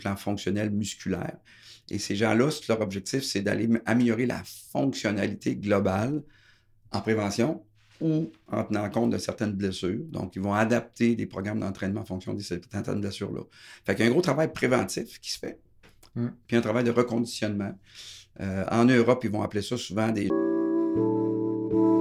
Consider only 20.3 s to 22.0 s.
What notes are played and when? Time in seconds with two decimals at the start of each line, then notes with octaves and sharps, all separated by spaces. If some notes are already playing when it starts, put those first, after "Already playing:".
Already playing: F3 A#3 D4 E4 G4 C#5
20.95 A#2 G3 D4 A4
21.71 A#2 G3 D4 E4 A4